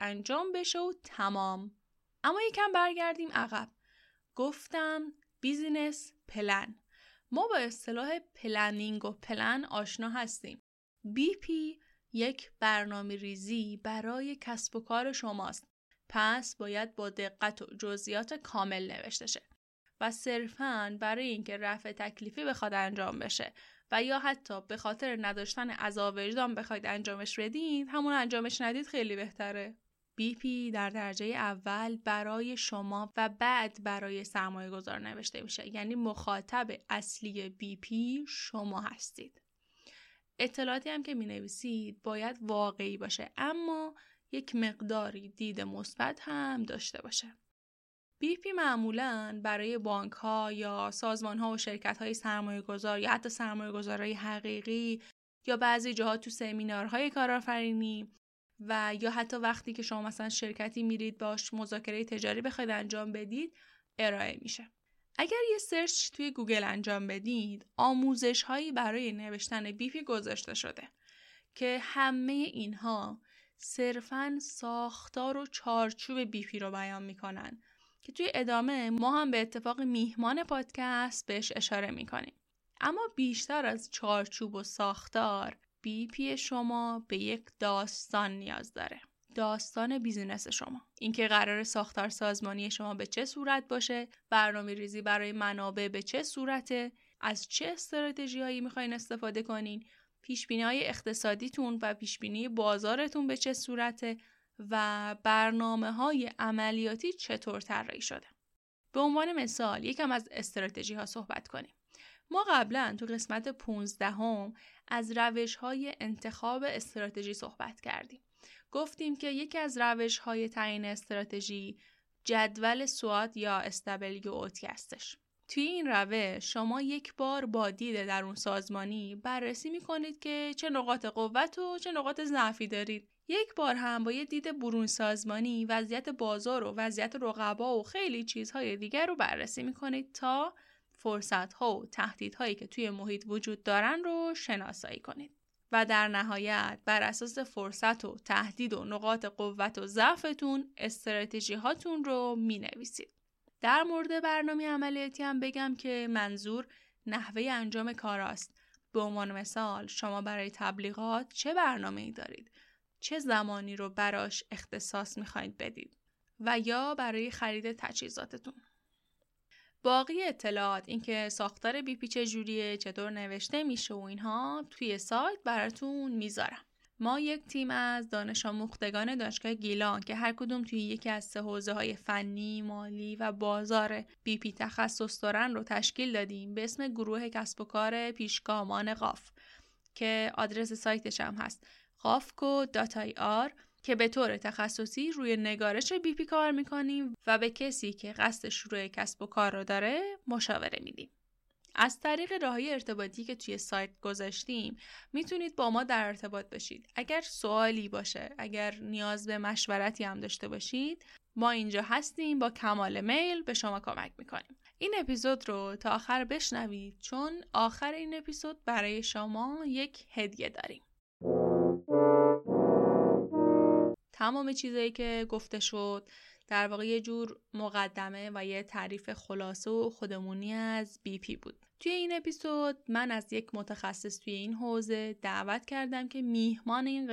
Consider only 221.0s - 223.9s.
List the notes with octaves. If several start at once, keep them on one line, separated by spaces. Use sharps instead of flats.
F2 B2
C#3 D4 A4 B4
C2 F#2 E3 A#3
F#2 A#2 D#4